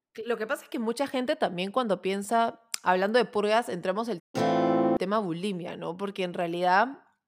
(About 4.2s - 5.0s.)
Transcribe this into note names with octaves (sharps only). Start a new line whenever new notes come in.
A2 E3 A3 C4 D4 F4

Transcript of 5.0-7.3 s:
tema bulimia, ¿no? Porque en realidad,